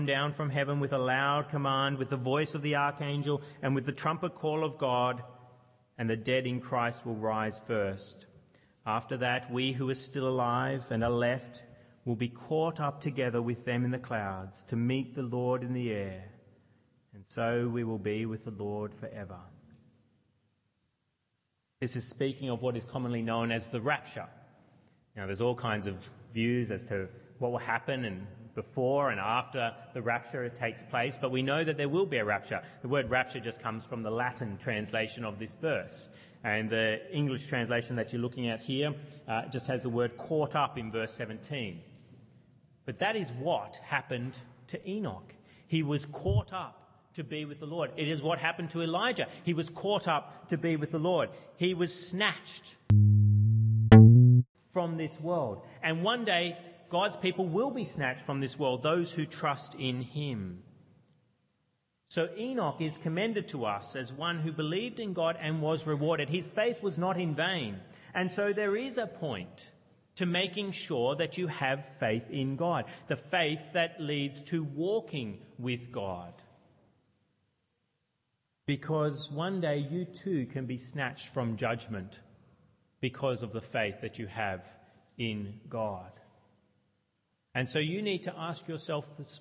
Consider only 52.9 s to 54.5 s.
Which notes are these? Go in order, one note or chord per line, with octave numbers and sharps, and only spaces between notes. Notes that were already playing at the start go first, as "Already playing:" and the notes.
Already playing: G#2
A2
A2
A#2
B2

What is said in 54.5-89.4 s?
from this world. And one day, God's people will be snatched from this world, those who trust in Him. So Enoch is commended to us as one who believed in God and was rewarded. His faith was not in vain. And so there is a point to making sure that you have faith in God. The faith that leads to walking with God. Because one day you too can be snatched from judgment because of the faith that you have in God. And so you need to ask yourself this